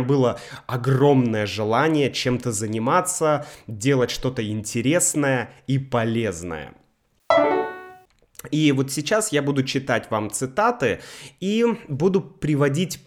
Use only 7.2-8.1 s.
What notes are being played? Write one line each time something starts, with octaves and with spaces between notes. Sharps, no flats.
E5
D4
A4
F#4